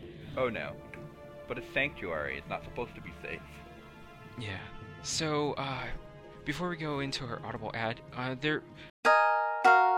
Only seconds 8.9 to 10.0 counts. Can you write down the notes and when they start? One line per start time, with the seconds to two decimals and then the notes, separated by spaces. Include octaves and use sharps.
9.05 A#4 D#5 G#5
9.64 F#4 A#4 F5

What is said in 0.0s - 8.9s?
Oh no. But a sanctuary is not supposed to be safe. Yeah. So, uh, before we go into our Audible ad, uh, there,